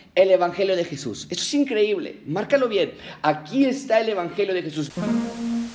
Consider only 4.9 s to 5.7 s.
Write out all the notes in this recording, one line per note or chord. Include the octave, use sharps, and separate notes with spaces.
F3
G#3
A#3